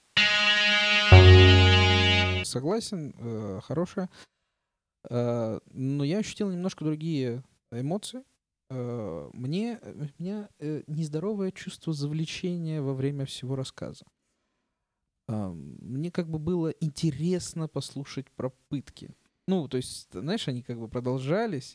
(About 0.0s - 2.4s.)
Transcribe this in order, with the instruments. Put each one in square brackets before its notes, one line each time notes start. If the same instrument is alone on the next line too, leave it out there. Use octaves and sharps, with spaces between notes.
[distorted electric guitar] G#3
[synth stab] F#2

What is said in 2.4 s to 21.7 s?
согласен, э, хорошая, Э, но я ощутил немножко другие эмоции. Э, мне, у меня э, нездоровое чувство завлечения во время всего рассказа. Э, мне как бы было интересно послушать про пытки. Ну, то есть, знаешь, они как бы продолжались.